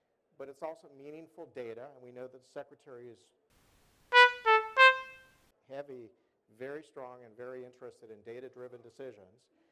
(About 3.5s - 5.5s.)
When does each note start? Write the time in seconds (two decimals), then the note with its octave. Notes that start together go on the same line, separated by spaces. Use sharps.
4.14 B4
4.47 A4
4.78 C5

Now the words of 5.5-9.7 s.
heavy, very strong, and very interested in data-driven decisions.